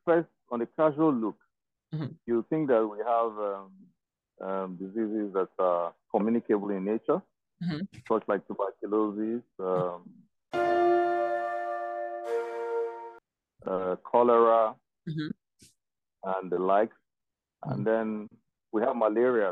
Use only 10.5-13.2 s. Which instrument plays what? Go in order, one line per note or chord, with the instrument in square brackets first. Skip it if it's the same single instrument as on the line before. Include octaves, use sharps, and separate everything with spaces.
[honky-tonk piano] F4 [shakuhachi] D5
[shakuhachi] A#4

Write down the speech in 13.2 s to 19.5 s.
uh, cholera, Mhm. and the likes. And then we have malaria